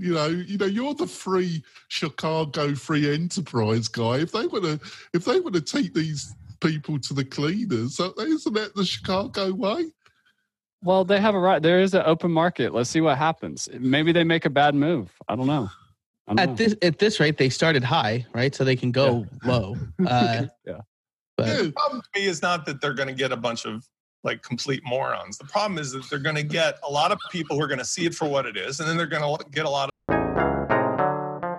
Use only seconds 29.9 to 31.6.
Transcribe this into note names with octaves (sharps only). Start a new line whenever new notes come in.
A1 E2 D#4 G#5
C#2 E3 F#3 F5
A2 C3 G#3 D#4 A#4 A#5
D3 F#3
F3